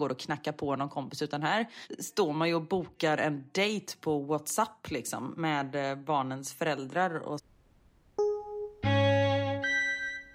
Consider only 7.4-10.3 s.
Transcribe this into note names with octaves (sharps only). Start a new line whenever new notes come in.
G#4
G#2 C#4 C#5
G6 B6